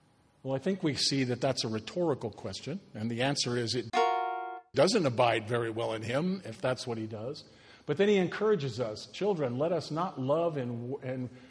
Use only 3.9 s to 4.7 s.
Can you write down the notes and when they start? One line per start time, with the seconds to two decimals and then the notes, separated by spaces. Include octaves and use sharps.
3.93 F4 F#4 A#4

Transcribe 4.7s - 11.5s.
doesn't abide very well in him if that's what he does. But then he encourages us, children, let us not love in, in,